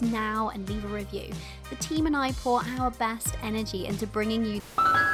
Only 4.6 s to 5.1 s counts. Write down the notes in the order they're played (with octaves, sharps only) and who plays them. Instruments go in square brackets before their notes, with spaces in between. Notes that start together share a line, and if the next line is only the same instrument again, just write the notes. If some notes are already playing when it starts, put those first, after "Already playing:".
[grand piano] E6
F#6
G#6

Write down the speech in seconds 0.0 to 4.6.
now and leave a review. The team and I pour our best energy into bringing you